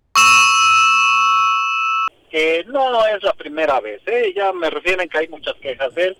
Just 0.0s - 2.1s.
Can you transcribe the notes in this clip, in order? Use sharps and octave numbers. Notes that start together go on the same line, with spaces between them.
C#6 E6 E7